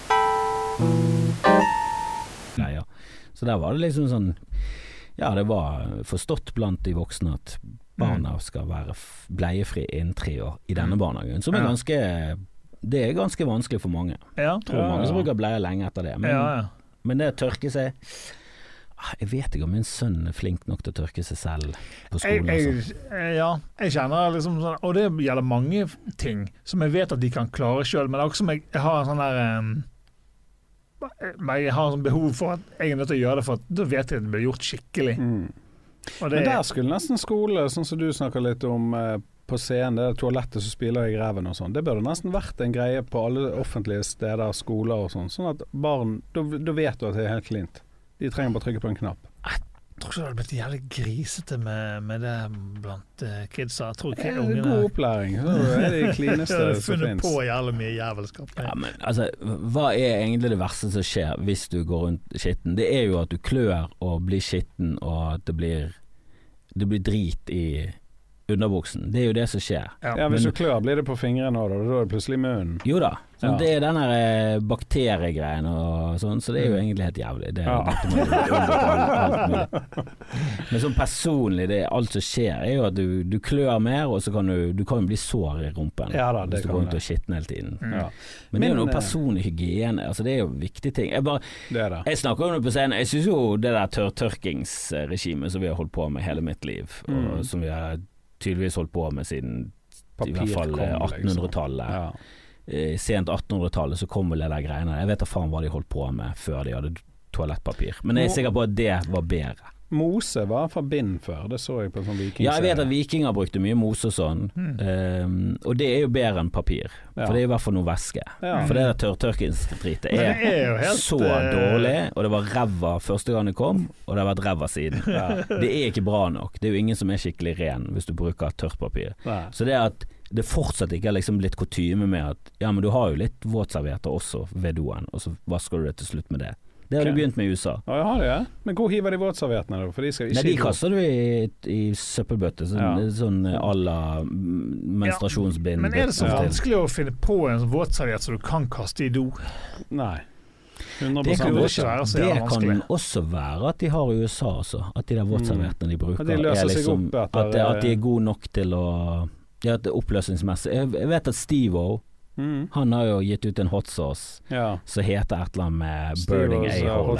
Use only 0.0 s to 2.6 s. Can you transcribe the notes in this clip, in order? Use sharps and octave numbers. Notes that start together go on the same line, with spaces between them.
A4 G5 B5
A#2 E3
F#3 G#3 D#4 G4 C5 D5
A5 A#5